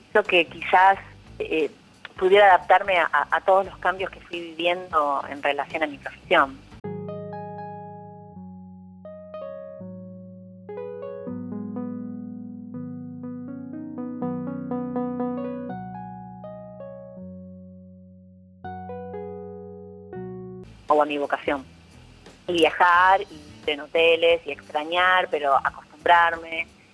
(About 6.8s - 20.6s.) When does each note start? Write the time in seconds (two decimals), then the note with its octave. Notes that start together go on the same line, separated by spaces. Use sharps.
6.84 G#2 D#3 F#3 G#4
7.08 D#5
7.33 G#5
7.58 G#5
8.32 F#2 F#3
9.05 D#5
9.34 D#5
9.42 C#5
9.79 G#2 F#3
10.69 G#4
10.77 B4
11.02 C#5
11.27 G#2 F#3 B3
11.52 G#3
11.76 B3
12.74 G#2 D#3 F#3 B3
13.24 B3
13.48 C#4
13.73 D#4
13.98 B3
14.21 F#2 D#3 F#3 B3
14.47 C#4
14.71 B3
14.96 B3
15.20 B3
15.37 C#5
15.44 B4
15.69 C#2 B2 F#3 F#5
15.94 G#5
16.44 D#5
16.80 C#5
17.17 F#2 F#3
18.64 F#2 F#3 F#5
18.89 B4
19.14 G#4
20.12 C#2 B2 F#3 F#4